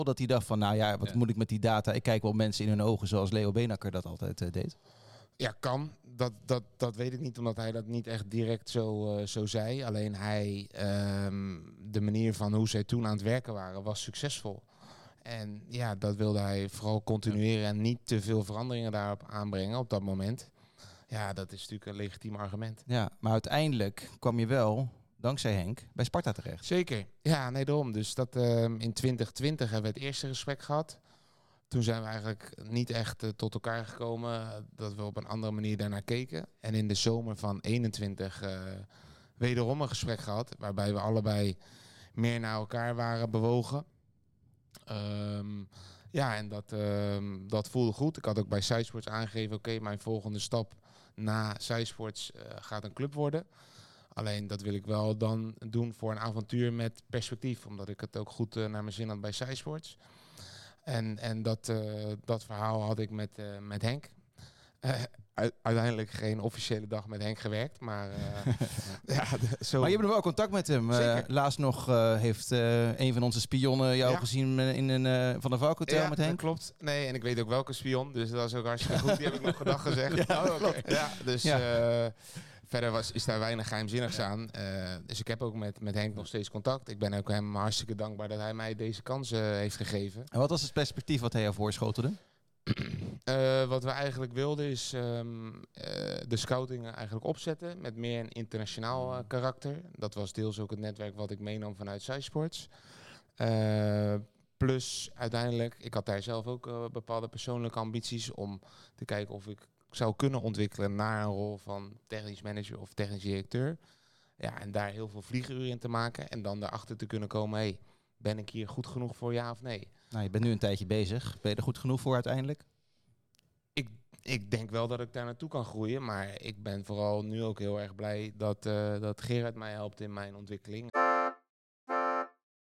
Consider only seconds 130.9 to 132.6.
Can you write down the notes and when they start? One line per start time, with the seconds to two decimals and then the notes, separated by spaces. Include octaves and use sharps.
130.94 C4 F4 A4 D5
131.88 C4 F4 A4 D5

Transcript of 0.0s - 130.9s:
Dat hij dacht van, nou ja, wat Ja. moet ik met die data? Ik kijk wel mensen in hun ogen zoals Leo Benakker dat altijd deed. ja, kan. Dat, dat, dat weet ik niet, omdat hij dat niet echt direct zo, zo zei. Alleen hij, ehm, de manier van hoe zij toen aan het werken waren, was succesvol. En ja, dat wilde hij vooral continueren en niet te veel veranderingen daarop aanbrengen op dat moment. Ja, dat is natuurlijk een legitiem argument. Ja, maar uiteindelijk kwam je wel, dankzij Henk, bij Sparta terecht. Zeker. Ja, nee, daarom. Dus dat, ehm, in 2020 hebben we het eerste gesprek gehad. Toen zijn we eigenlijk niet echt eh, tot elkaar gekomen. eh, dat we op een andere manier daarnaar keken. En in de zomer van 21 eh, wederom een gesprek gehad. Waarbij we allebei meer naar elkaar waren bewogen. Ehm, ja, en dat, ehm, dat voelde goed. Ik had ook bij Cysports aangegeven... oké, mijn volgende stap na Cysports eh gaat een club worden. Alleen dat wil ik wel dan doen voor een avontuur met perspectief. Omdat ik het ook goed eh, naar mijn zin had bij Cysports. En, en dat, eh, dat verhaal had ik met, met Henk. Eh, uiteindelijk geen officiële dag met Henk gewerkt. Maar eh, ja, de- zo... Maar je hebt nog wel contact met hem. Eh, laatst nog heeft een van onze spionnen jou Ja. gezien in een Van der Valk Hotel ja, met dat Henk. klopt. Nee, en ik weet ook welke spion. Dus dat is ook hartstikke goed. Die heb ik nog gedag gezegd. Ja, Oh, ja dus verder was, is daar weinig geheimzinnigs aan. Dus ik heb ook met, met Henk nog steeds contact. Ik ben ook hem hartstikke dankbaar dat hij mij deze kans heeft gegeven. En wat was het perspectief wat hij jou voorschotelde? Eh, wat we eigenlijk wilden is ehm, eh, de scouting eigenlijk opzetten met meer een internationaal eh, karakter. Dat was deels ook het netwerk wat ik meenam vanuit Cysports. Plus uiteindelijk, ik had daar zelf ook bepaalde persoonlijke ambities om te kijken of ik zou kunnen ontwikkelen naar een rol van technisch manager of technisch directeur. Ja, en daar heel veel vliegeruren in te maken en dan daarachter te kunnen komen, hey, ben ik hier goed genoeg voor ja of nee? Nou, je bent nu een tijdje bezig. Ben je er goed genoeg voor uiteindelijk? ik, ik denk wel dat ik daar naartoe kan groeien. Maar ik ben vooral nu ook heel erg blij dat, eh, dat Gerard mij helpt in mijn ontwikkeling.